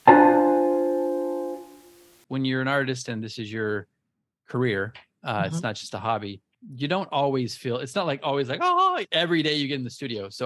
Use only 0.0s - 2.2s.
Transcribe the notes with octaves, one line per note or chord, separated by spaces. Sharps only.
D4 F4 B4 C5 G#5 A5